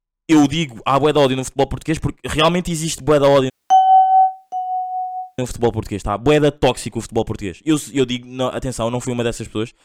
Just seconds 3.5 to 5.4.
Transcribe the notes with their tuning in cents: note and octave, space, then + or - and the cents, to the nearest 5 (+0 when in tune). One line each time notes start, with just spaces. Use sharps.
F#5 +45
F#5 +0